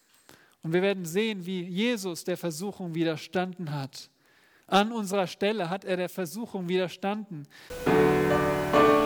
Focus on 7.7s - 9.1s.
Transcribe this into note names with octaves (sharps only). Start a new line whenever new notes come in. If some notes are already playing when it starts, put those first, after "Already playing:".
Already playing: B4
E2 D3 F#3
D5
A2 A3 D4 D5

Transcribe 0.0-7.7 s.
und wir werden sehen, wie Jesus der Versuchung widerstanden hat. An unserer Stelle hat er der Versuchung widerstanden.